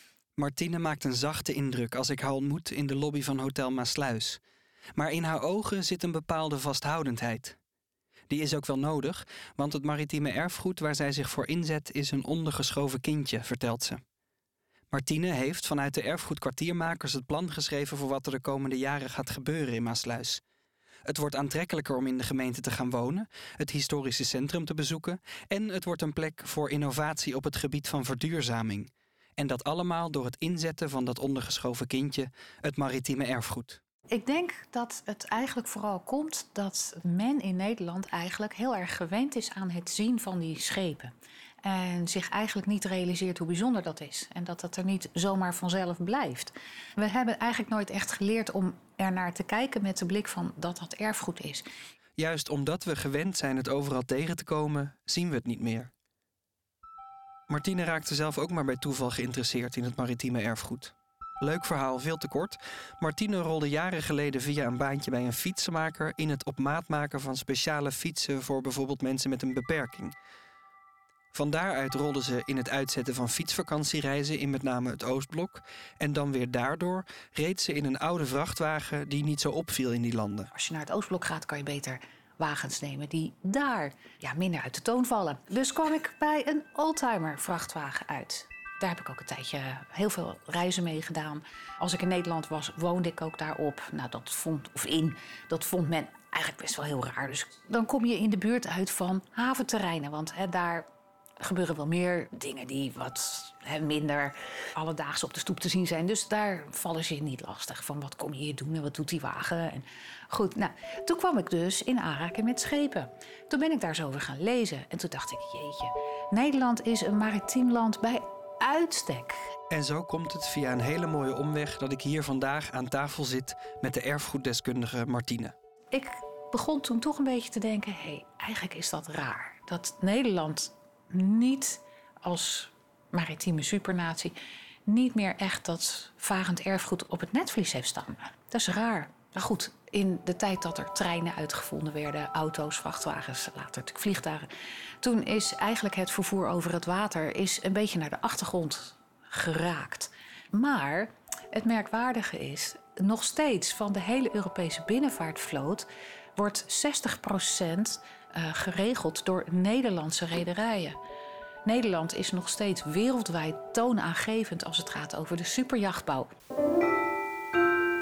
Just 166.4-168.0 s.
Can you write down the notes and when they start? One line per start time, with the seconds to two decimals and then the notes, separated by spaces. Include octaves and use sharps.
166.50 C4
166.57 D4
166.65 E4
166.73 F4
166.81 G4 A5 E6 B6 D7
167.53 F4 E6 G6 D7 F7